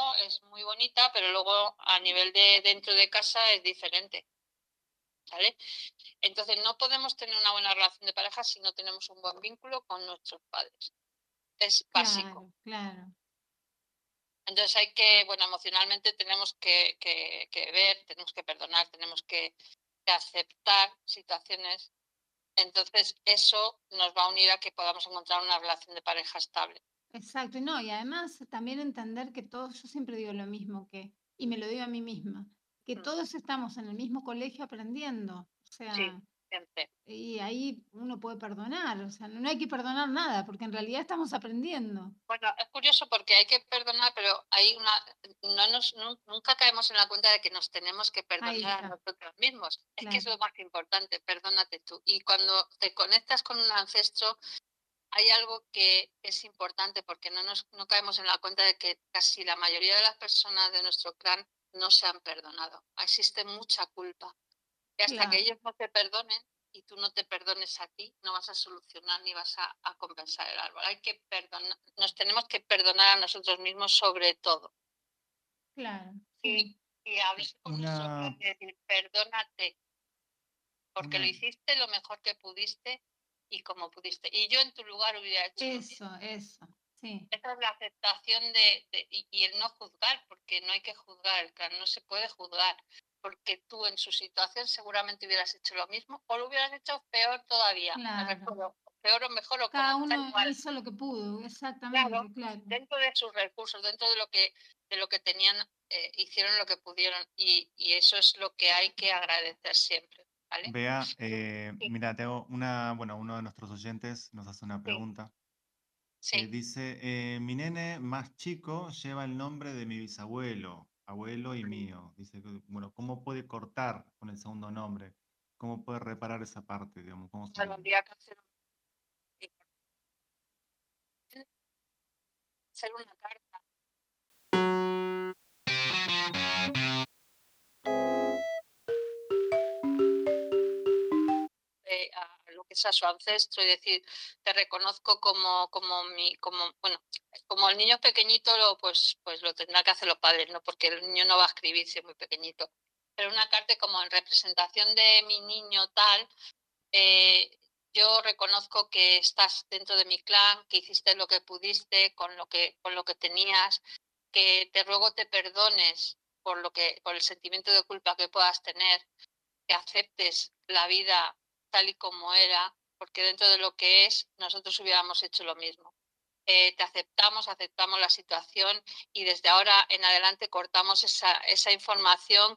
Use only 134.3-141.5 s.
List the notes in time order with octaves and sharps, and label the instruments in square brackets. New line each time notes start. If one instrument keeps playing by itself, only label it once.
[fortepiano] F#3
[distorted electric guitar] C4 G4
F3 F#3
F3
F#2 C#4
C3
[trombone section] C#2 C4 [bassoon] G#4 [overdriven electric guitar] E5
[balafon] A#4
G4
E5
C#4
G4
D5
G4
G4
D#4
G5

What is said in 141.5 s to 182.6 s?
a lo que sea su ancestro y decir, te reconozco como, como mi, como, bueno, como el niño pequeñito, lo, pues, pues lo tendrá que hacer los padres, ¿no? Porque el niño no va a escribir si es muy pequeñito. Pero una carta como en representación de mi niño tal, eh, yo reconozco que estás dentro de mi clan, que hiciste lo que pudiste con lo que, con lo que tenías, que te ruego te perdones por lo que, por el sentimiento de culpa que puedas tener, que aceptes la vida tal y como era, porque dentro de lo que es, nosotros hubiéramos hecho lo mismo. Eh, te aceptamos, aceptamos la situación y desde ahora en adelante cortamos esa, esa información